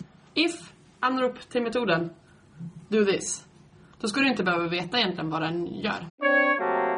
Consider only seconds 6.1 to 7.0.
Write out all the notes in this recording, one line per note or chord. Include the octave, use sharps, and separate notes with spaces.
C4 D4 C#5
C3 F#3 A3 A#3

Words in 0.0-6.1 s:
If, anrop till metoden. Do this. Då ska du inte behöva veta egentligen vad den gör.